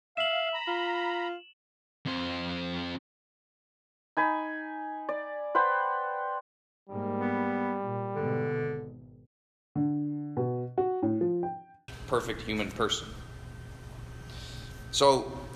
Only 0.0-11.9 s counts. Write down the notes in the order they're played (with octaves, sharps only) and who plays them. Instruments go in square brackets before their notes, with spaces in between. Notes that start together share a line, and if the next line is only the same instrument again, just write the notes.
[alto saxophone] E5 [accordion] F5 [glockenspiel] E7 F#7
[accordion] A#5 B5
[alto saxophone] F4
[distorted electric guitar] F2 C5
[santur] D#4 G#5 B5
D5
B4 C5 F#5 G5
[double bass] G#2 A#3 [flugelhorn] G3
[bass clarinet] B3
[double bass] A#2
[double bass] G#2 B2 [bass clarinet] D3
[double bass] G#1
[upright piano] D3
B2
F#4
A2
F3
G5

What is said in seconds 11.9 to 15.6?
perfect human person. So